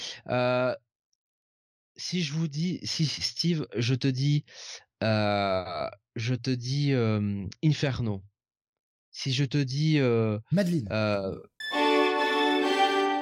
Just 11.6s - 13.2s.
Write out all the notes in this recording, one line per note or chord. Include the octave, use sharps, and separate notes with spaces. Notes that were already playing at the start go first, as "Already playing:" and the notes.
Already playing: A6
D4 F#4 A4
D4 F#4 A4 A6
D4 G4 G6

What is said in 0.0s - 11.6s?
Euh, si je vous dis... Si Steve, je te dis... Je te dis Inferno. Si je te dis... Madeleine.